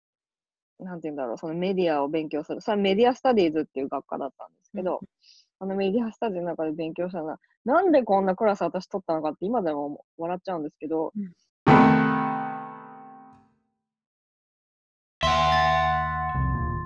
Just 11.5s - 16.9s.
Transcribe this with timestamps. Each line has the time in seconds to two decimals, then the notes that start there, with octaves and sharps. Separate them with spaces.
11.67 C3 D#3 A3 B3
15.23 D#2 E5 F#5 C6
15.52 A6
16.34 C2 F2
16.54 D1 D#2 A#2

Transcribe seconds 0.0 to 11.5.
なんて言うんだろう、そのメディアを勉強する。それはメディアスタディーズっていう学科だったんですけど、あのメディアスタディーの中で勉強したのは、なんでこんなクラス私取ったのかって今でも笑っちゃうんですけど、うん